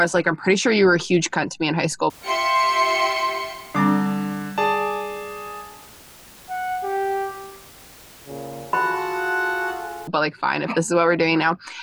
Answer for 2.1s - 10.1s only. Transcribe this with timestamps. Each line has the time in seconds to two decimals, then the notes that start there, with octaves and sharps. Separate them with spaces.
2.25 F4 G4 E5 C6 C#7
3.75 D3 G3 C4 D4 D6
4.58 G#4 D5 A5
6.49 F#5
6.83 G4
8.26 A#2 C#3
8.73 F4 F#4 G#4 A4 F#5 A5 B5